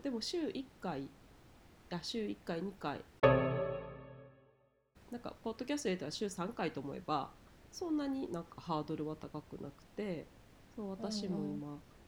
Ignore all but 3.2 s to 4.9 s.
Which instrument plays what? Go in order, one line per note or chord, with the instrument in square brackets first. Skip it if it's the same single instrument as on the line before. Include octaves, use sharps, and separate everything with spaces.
[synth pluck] A1 C3 A4 C#5 D5 D#6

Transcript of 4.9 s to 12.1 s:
なんかポッドキャスト入れたら週3回と思えば そんなになんかハードルは高くなくてそう私も今、